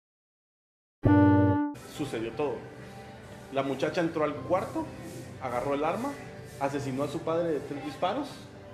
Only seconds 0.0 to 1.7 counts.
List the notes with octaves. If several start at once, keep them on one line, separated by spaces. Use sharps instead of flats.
G2 A#2 D4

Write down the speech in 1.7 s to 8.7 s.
sucedió todo. La muchacha entró al cuarto, agarró el arma, asesinó a su padre de tres disparos,